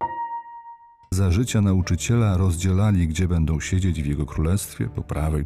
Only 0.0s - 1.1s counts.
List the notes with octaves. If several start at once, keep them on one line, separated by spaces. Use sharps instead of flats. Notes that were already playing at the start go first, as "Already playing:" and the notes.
A#5